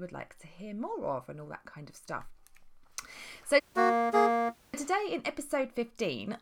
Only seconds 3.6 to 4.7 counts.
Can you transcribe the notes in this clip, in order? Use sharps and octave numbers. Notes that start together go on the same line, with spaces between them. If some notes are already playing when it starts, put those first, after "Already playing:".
A#3 F#4
A#3 G#4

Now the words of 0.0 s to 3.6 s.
would like to hear more of and all that kind of stuff. So,